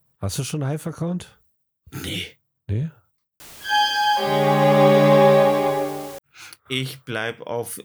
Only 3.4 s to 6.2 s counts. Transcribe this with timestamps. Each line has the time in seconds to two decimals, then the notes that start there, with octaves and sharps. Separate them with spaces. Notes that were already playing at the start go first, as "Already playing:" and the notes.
3.65 G#5 G6 G#6
4.21 D3 G#3 G4 C#5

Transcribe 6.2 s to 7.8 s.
Ich bleib auf.